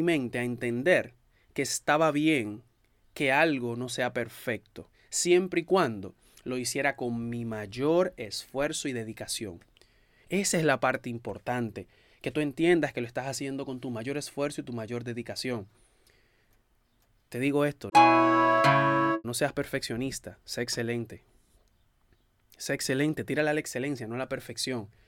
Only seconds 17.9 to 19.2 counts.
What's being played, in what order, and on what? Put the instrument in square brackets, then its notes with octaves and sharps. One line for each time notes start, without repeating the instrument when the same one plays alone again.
[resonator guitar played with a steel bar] B2 G#5 [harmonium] E4 C#5
[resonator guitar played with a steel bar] A2 C#3